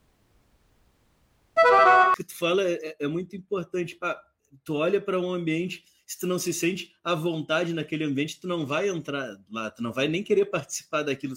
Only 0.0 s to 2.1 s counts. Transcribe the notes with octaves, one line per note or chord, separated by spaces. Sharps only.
E5
B4
G4
E5
F#4